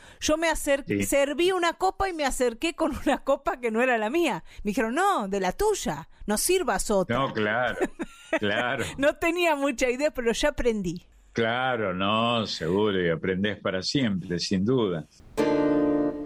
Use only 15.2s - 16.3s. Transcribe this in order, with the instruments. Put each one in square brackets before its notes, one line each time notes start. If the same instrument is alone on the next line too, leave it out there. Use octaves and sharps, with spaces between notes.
[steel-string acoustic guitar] D3 F3 A#3 D4 D#4